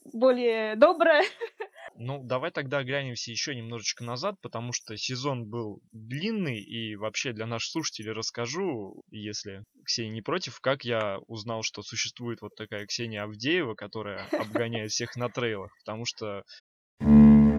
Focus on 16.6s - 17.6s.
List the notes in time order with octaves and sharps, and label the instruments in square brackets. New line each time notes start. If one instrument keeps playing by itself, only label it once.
[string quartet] D2